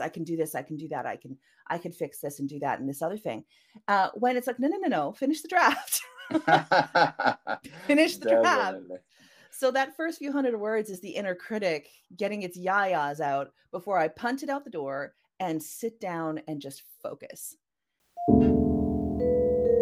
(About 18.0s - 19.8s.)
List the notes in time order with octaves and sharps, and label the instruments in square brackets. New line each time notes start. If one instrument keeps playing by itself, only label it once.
[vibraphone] F5
[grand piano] E1 D2 D3 [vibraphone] E5
[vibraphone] B4
A#4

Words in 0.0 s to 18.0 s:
I can do this. I can do that. I can, I can fix this and do that and this other thing. Uh, when it's like, no, no, no, no, finish the draft. finish the draft. So that first few hundred words is the inner critic getting its yayas out before I punt it out the door and sit down and just focus